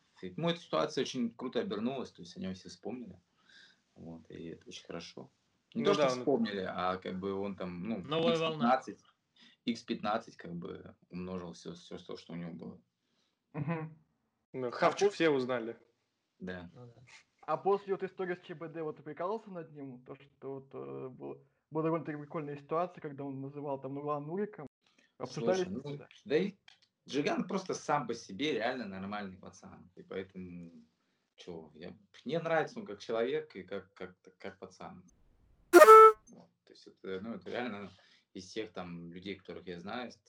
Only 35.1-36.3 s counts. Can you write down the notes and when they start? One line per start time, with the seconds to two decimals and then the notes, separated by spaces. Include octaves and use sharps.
35.73 F4
35.80 D#5
35.86 A4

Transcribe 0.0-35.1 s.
Ну, эта ситуация очень круто обернулась, то есть о нем все вспомнили. Вот, и это очень хорошо. Не ну, то, да, что он... вспомнили, а как бы он там, ну, Новая X15, волна. X15 как бы умножил все, все то, что у него было. Угу. Ну, Хавчик все узнали. Да. Ну, да. А после вот истории с ЧБД, вот ты прикалывался над ним? То, что вот э, было, была довольно прикольная ситуация, когда он называл там Нурлан Нуриком. Обсуждали Слушай, ну, да и Джиган просто сам по себе реально нормальный пацан. И поэтому Чего? Я, мне нравится он как человек и как, как, как пацан.